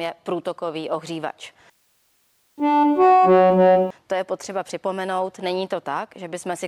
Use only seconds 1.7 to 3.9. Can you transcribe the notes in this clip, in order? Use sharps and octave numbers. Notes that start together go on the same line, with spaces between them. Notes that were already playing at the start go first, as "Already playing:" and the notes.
D4
F#4
F#3
F#3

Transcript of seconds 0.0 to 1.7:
je průtokový ohřívač.